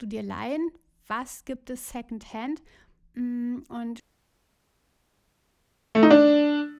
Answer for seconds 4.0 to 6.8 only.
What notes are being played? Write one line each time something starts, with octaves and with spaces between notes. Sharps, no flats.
A3
D#4
D4